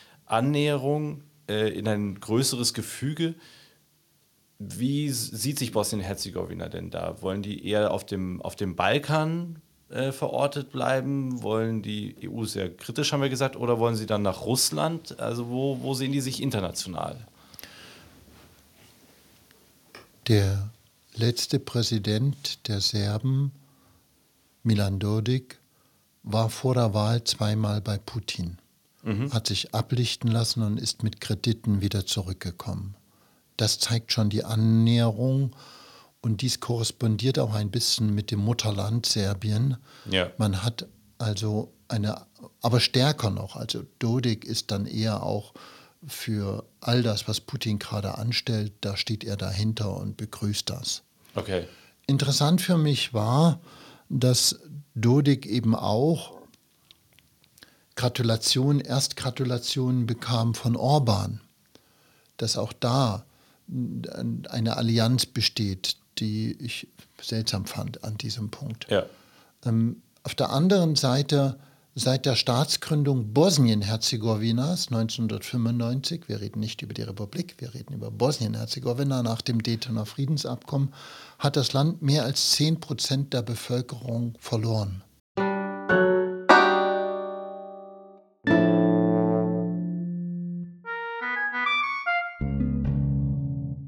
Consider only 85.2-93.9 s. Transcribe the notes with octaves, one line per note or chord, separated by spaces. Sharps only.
G3 D4
F#3 A4 C#5 F#5 F#6
G3 D4 D#4 F#4 G4
A2 F3 D4 E4 A6
A#4
B3
G#5
B3
D6
C#6
F5
C#2
B3
E1 C#3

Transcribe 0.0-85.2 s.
Annäherung äh, in ein größeres Gefüge. wie sieht sich Bosnien-Herzegowina denn da? Wollen die eher auf dem, auf dem Balkan äh, verortet bleiben? Wollen die EU sehr kritisch, haben wir gesagt, oder wollen sie dann nach Russland? Also wo, wo sehen die sich international? Der letzte Präsident der Serben, Milan Dodik, war vor der Wahl zweimal bei Putin, mhm. hat sich ablichten lassen und ist mit Krediten wieder zurückgekommen. Das zeigt schon die Annäherung und dies korrespondiert auch ein bisschen mit dem Mutterland Serbien. Ja. Man hat also eine, aber stärker noch, also Dodik ist dann eher auch für all das, was Putin gerade anstellt, da steht er dahinter und begrüßt das. Okay. Interessant für mich war, dass Dodik eben auch Gratulationen, Erstgratulationen bekam von Orban, dass auch da eine Allianz besteht, die ich seltsam fand an diesem Punkt. Ja. Ähm, auf der anderen Seite Seit der Staatsgründung Bosnien-Herzegowinas 1995, wir reden nicht über die Republik, wir reden über Bosnien-Herzegowina nach dem Daytoner Friedensabkommen, hat das Land mehr als 10 Prozent der Bevölkerung verloren.